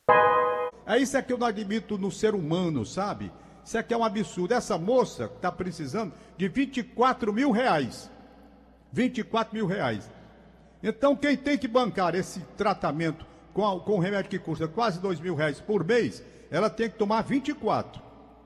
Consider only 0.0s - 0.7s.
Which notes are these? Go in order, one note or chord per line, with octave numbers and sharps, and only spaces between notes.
B4 D#5 G#5 C6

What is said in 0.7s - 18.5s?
É isso é que eu não admito no ser humano, sabe? Isso aqui é um absurdo. Essa moça está precisando de 24 mil reais. 24 mil reais. Então, quem tem que bancar esse tratamento com, a, com o remédio que custa quase 2 mil reais por mês, ela tem que tomar 24.